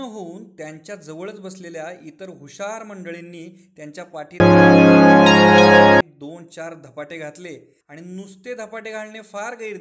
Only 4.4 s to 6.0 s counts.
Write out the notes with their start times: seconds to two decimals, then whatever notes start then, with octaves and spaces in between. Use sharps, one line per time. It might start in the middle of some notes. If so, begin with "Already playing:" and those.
Already playing: G#2 F3 G#3 C#4 G#5
5.26 A#5
5.58 G#5